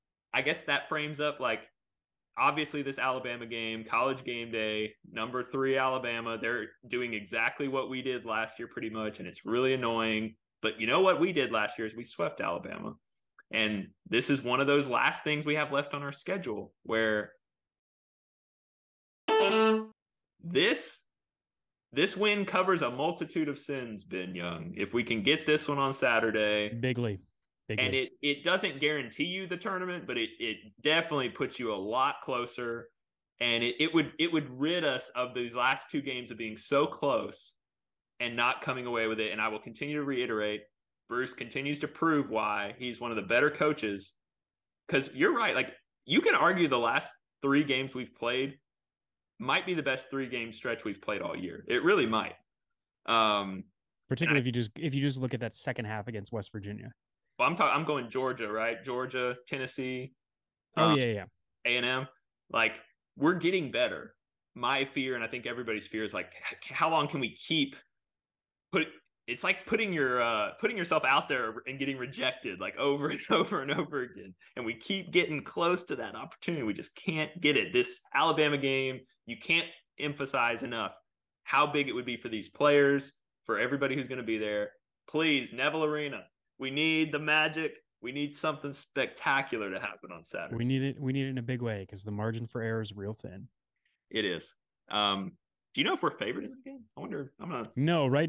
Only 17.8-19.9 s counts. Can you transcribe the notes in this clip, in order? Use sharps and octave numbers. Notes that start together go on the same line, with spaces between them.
A4
G3
A3